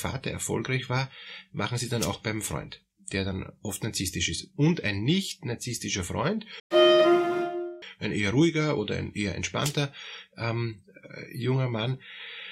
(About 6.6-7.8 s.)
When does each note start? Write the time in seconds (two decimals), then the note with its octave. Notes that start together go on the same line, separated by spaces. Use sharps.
6.72 F4 D#5
7.04 F4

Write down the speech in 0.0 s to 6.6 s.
Vater erfolgreich war, machen sie dann auch beim Freund. der dann oft narzisstisch ist. Und ein nicht narzisstischer Freund,